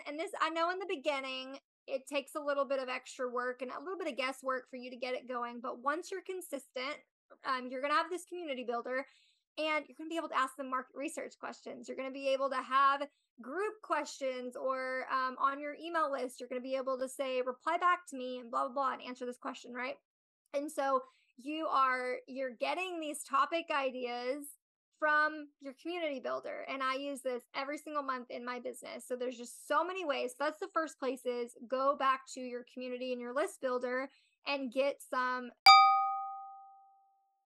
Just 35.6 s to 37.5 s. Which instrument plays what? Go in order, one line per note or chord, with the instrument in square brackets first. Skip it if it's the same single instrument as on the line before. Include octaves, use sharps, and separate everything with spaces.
[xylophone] G5 D#6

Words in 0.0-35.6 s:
And this, I know in the beginning, it takes a little bit of extra work and a little bit of guesswork for you to get it going. But once you're consistent, um, you're going to have this community builder and you're going to be able to ask them market research questions. You're going to be able to have group questions or um, on your email list, you're going to be able to say, reply back to me and blah, blah, blah, and answer this question, right? And so you are you're getting these topic ideas from your community builder and i use this every single month in my business. So there's just so many ways. That's the first place is go back to your community and your list builder and get some